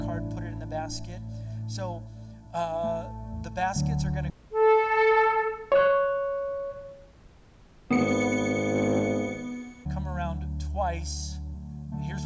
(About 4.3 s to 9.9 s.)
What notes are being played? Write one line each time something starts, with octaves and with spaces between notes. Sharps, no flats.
A4
C#5 F#6
G#1 B3 C#7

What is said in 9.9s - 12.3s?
to come around twice. Here's